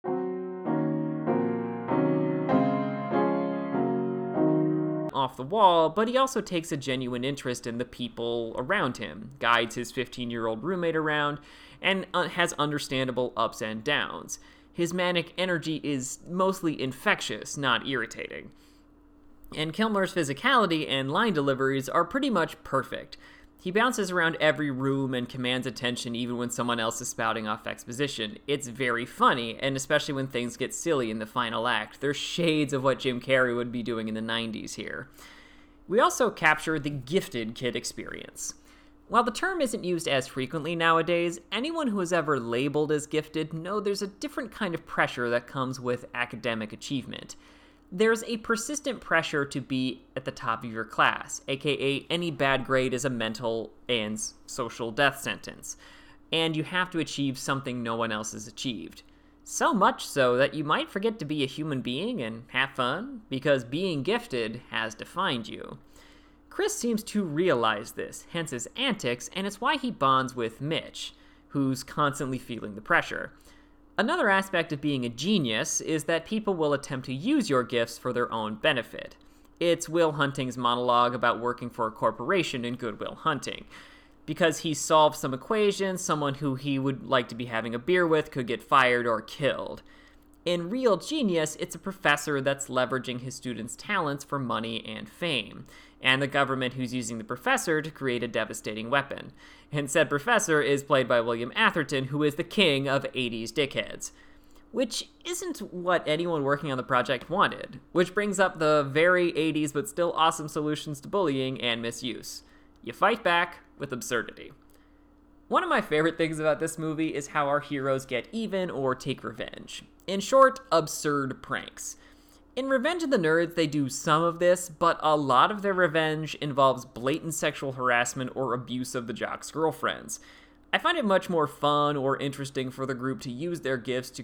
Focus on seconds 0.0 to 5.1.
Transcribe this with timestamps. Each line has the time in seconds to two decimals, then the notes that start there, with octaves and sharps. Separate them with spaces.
0.04 F#3 C4 F#4
0.65 D#3 A#3 C#4 F#4 A#4
1.27 A#2 F3 C4 F#4 A#4
1.88 C3 D#3 F#3 C#4
2.49 C#3 G#3 C4
3.11 F3 G#3 C#4 F4 G#4
3.72 C#3 F#3 A#3
4.34 D#3 F#3 C4 D#4 F#4